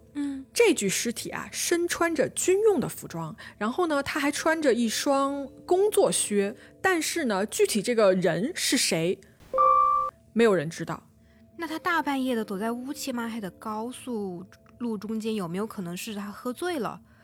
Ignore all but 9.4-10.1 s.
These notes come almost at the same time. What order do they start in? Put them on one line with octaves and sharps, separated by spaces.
C5 D6 C#6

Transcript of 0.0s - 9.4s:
嗯，这具尸体啊，身穿着军用的服装，然后呢，他还穿着一双工作靴，但是呢，具体这个人是谁，